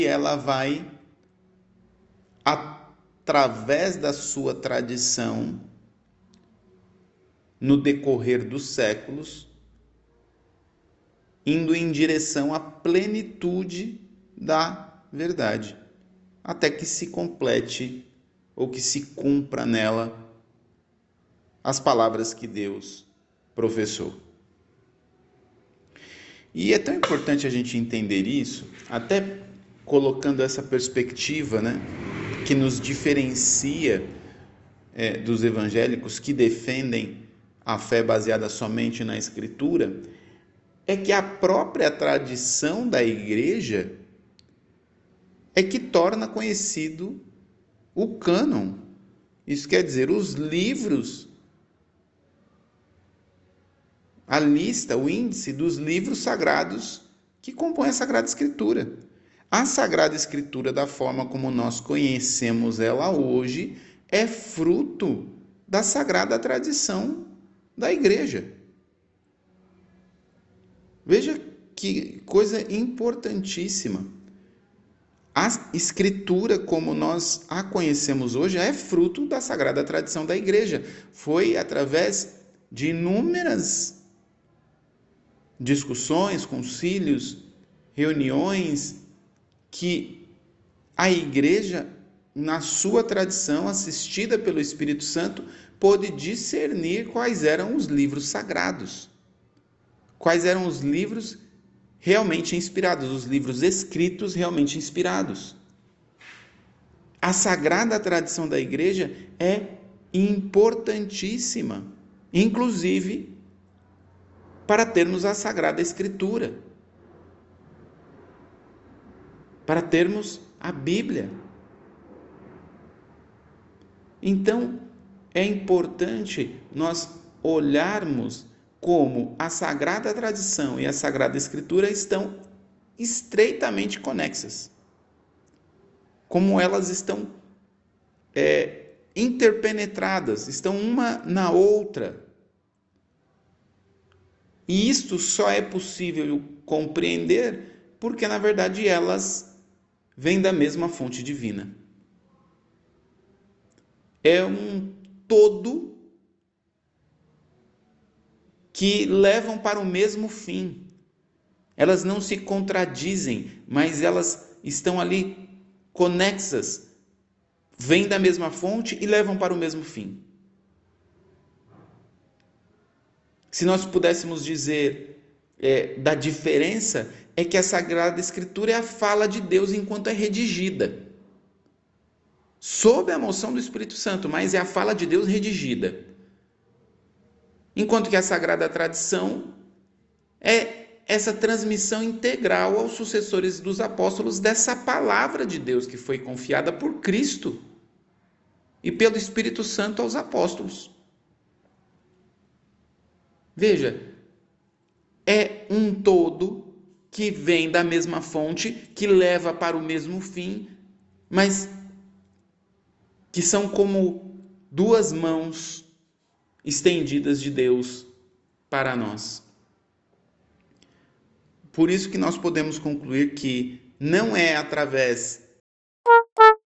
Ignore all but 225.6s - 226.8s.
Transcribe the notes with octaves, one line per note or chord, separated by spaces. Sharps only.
A#4
A4